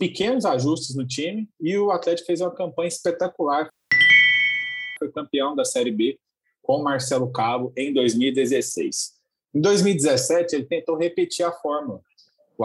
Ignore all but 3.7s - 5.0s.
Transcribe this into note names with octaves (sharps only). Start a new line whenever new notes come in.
B6
G7
C#7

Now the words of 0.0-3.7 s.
pequenos ajustes no time e o Atlético fez uma campanha espetacular,